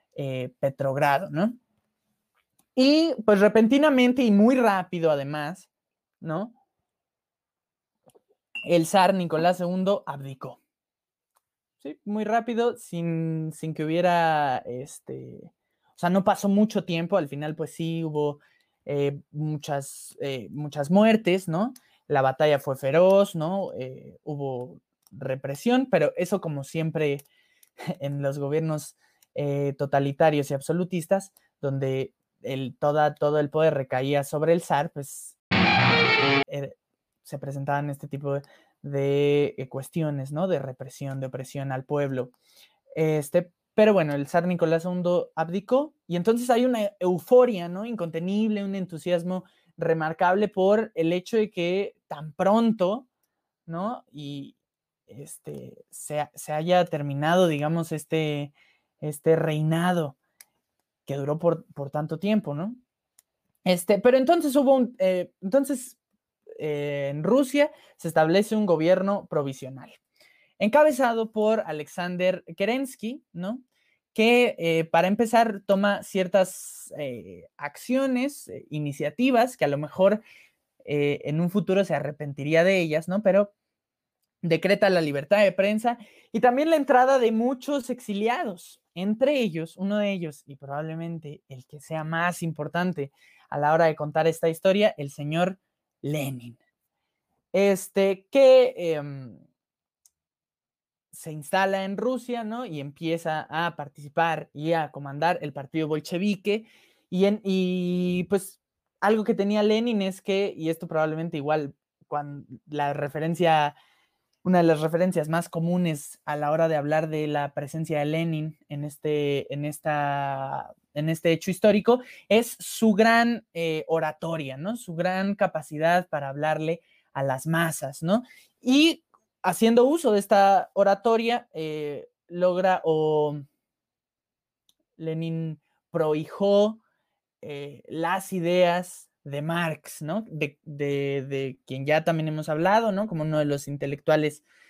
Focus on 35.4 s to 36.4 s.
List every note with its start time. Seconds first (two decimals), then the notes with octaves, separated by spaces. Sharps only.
35.52 F#2 A2
35.65 G5 G#5
35.79 B1
35.91 A#4
36.05 A4
36.19 C#4 G#4